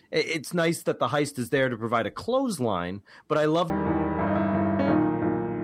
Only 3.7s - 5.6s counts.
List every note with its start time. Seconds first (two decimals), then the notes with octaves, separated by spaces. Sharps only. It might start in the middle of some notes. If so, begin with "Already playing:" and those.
Already playing: E1 E2 D#3 G3 G4
3.85 E1 E2 D#3
4.19 G1 G2 E3 E4
4.27 D#4
4.35 E3 E4
4.53 G1 G2 E3
4.79 C#4
4.87 B1 A#2 D#3 D#4
5.22 B1 A#2